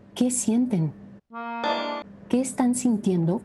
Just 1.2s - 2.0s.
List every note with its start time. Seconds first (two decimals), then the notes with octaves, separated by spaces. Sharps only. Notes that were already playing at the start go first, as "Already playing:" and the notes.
1.33 A#3
1.64 E3 G#3 D4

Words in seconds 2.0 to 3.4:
qué están sintiendo